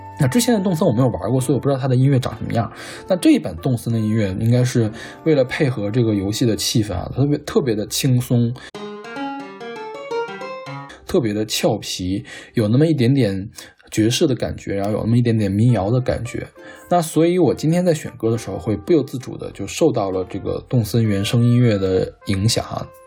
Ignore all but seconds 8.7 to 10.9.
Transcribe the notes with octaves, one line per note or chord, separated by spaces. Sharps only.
G#3
A#3
C#4
G3
A#3
A4
C#5
A#4
G3
C5
C#3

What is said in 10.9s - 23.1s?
特别的俏皮，有那么一点点爵士的感觉，然后有那么一点点民谣的感觉。那所以我今天在选歌的时候，会不由自主的就受到了这个动森原声音乐的影响啊，